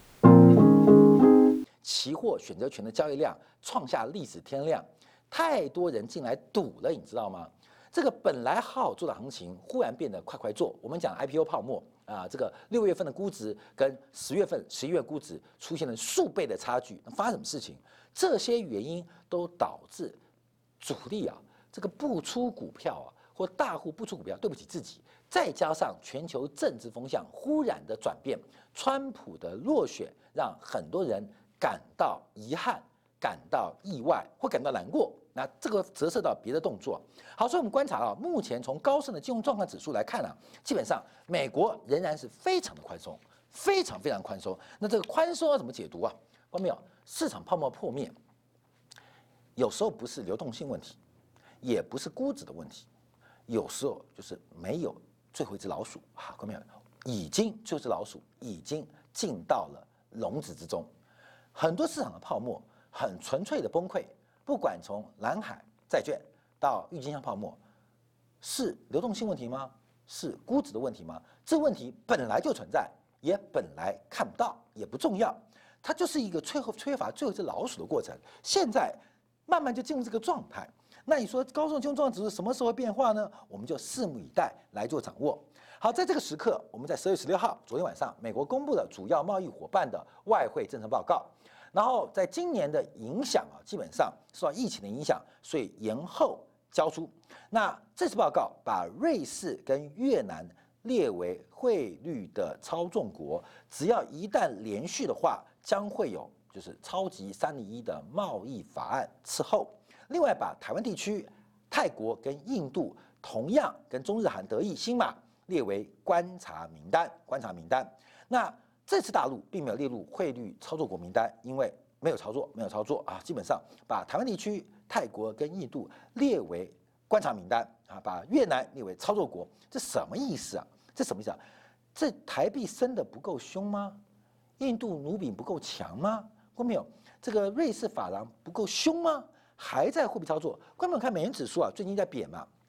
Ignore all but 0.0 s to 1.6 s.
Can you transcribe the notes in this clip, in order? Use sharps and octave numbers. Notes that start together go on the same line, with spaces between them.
A#2 F3 C4 F4 A#4
D#3 G#3 C#4 G#4
D#3 G#3 C#4 G#4
C4 D#4 G#4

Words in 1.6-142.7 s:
期货选择权的交易量创下历史天量，太多人进来赌了，你知道吗？这个本来好好做的行情，忽然变得快快做。我们讲 IPO 泡沫啊，这个六月份的估值跟十月份、十一月估值出现了数倍的差距，发生什么事情？这些原因都导致主力啊，这个不出股票啊。或大户不出股票，对不起自己。再加上全球政治风向忽然的转变，川普的落选让很多人感到遗憾、感到意外或感到难过。那这个折射到别的动作。好，所以我们观察啊，目前从高盛的金融状况指数来看呢，基本上美国仍然是非常的宽松，非常非常宽松。那这个宽松要怎么解读啊？看到没有？市场泡沫破灭，有时候不是流动性问题，也不是估值的问题。有时候就是没有最后一只老鼠，好，各位朋友，已经最后一只老鼠已经进到了笼子之中，很多市场的泡沫很纯粹的崩溃，不管从蓝海债券到郁金香泡沫，是流动性问题吗？是估值的问题吗？这问题本来就存在，也本来看不到，也不重要，它就是一个催后催发最后一只老鼠的过程，现在慢慢就进入这个状态。那你说高盛金融指数什么时候变化呢？我们就拭目以待来做掌握。好，在这个时刻，我们在十月十六号，昨天晚上，美国公布了主要贸易伙伴的外汇政策报告。然后，在今年的影响啊，基本上受到疫情的影响，所以延后交出。那这次报告把瑞士跟越南列为汇率的操纵国，只要一旦连续的话，将会有就是超级三零一的贸易法案伺候。另外，把台湾地区、泰国跟印度同样跟中日韩德意新马列为观察名单。观察名单。那这次大陆并没有列入汇率操作国名单，因为没有操作，没有操作啊。基本上把台湾地区、泰国跟印度列为观察名单啊，把越南列为操作国，这什么意思啊？这什么意思啊？这台币升得不够凶吗？印度卢比不够强吗？过没有？这个瑞士法郎不够凶吗？还在货币操作，观众看美元指数啊，最近在贬嘛，